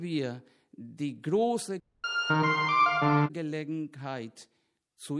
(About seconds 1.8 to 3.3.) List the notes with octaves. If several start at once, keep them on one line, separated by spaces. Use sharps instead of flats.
F6
D#3
C6
D6
F5
D3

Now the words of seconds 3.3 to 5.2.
Gelegenheit, zu